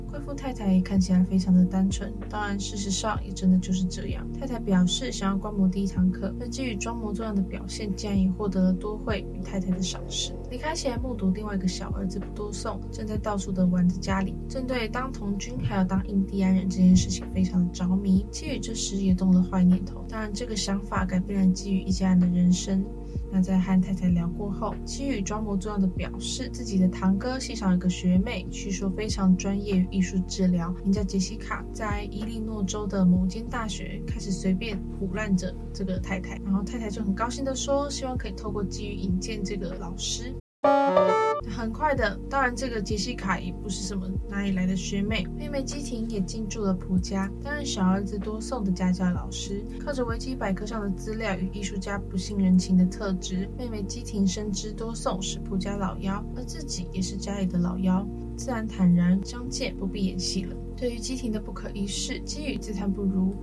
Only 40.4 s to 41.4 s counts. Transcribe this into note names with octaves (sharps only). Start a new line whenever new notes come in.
C#4 D5
F#3
D5
A4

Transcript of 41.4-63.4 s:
很快的，当然这个杰西卡也不是什么哪里来的学妹，妹妹基婷也进驻了蒲家，担任小儿子多颂的家教老师，靠着维基百科上的资料与艺术家不近人情的特质，妹妹基婷婷深知多颂是蒲家老幺，而自己也是家里的老幺，自然坦然相见，不必演戏了。对于基婷的不可一世，基宇自叹不如。